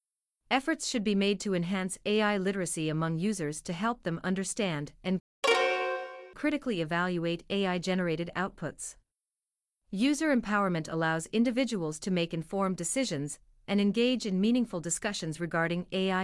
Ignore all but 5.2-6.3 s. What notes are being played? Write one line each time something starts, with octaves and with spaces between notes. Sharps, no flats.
F#4 A#4 C5 C#5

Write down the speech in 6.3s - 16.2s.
critically evaluate AI generated outputs. User empowerment allows individuals to make informed decisions and engage in meaningful discussions regarding AI